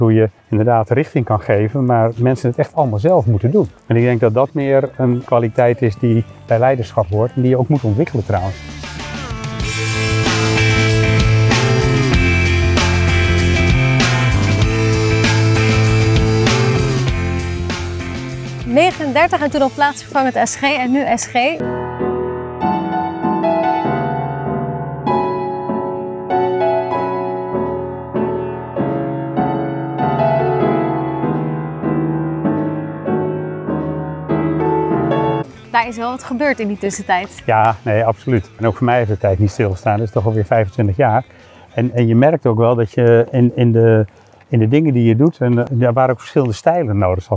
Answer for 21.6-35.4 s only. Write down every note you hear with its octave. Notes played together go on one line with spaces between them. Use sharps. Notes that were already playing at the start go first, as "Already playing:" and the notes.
Already playing: E2 B2 G#3 B3 B4 D#5
E2 B2 G#3 B3
F#2 E3 G#3 F#5 A5
F#5 A5
F#2 E3 G#3 F#5 A5
E5 G#5
F#5 A5
D#2 C#3 G#3 B3
D#2 C#3 G#3 B3
A2 F#3 A3 C#4 G#5 B5
A2 F#3 A3 C#4
B2 F#3 C#4 F#5 A5
E5 G#5
B2 F#3 C#4 G#5 B5
E2 B2 A3 C#4
E2 B2 A3 C#4
C#2 C#3 E3 A3 C#4
C#2 C#3 E3 A3 C#4 F#5 A5
D#2 C#3 G#3 B3 F#5 A5
E5 G#5
F#4 A4
D#2 C#3 G#3 B3 E4 G#4
D#2 D#3 G#3 B3
D#2 D#3 G#3 B3 E4
G#2 D#3 A3 C#4
G#2 D#3 A3 C#4 F#4
E2 D#3 G#3 C#4
E2 D#3 G#3 C#4 E4 G#4
F#4 A4
D#2 C#3 E3 G#3
A4 C#5